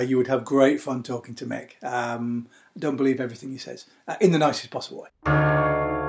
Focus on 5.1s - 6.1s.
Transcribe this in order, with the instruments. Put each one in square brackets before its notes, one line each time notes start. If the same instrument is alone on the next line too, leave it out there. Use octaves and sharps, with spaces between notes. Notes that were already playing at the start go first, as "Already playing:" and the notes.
[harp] D2 [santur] D4 C#5 F5 [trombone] D#4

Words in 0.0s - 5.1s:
You would have great fun talking to Mick. Um, don't believe everything he says uh, in the nicest possible way.